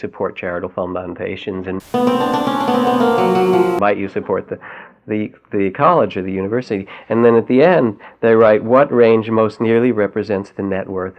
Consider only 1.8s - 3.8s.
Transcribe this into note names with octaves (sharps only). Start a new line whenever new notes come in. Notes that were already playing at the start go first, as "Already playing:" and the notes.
B3
C4
D4
D4
C#4
D4
B3
C4
B3
A#3
F#3
F#3
F3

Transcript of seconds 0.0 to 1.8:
support charitable foundations and